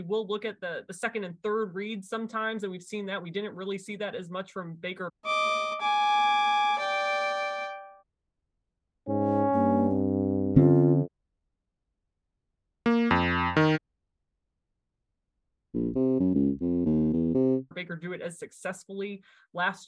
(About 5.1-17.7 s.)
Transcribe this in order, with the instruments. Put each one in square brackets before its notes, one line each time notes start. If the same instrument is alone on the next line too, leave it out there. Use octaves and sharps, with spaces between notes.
[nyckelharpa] D#5 D6
G#5 D6
D5 G5
[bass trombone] G#2 [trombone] C#4
[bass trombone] G2 [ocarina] A#3
[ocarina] C4
[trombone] F2 [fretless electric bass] D3 C4 C#4 [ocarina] F4
[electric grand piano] A#3
F2
D#3
[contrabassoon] A#1
C3
F#2
C#2
F2
D#2
E2
C3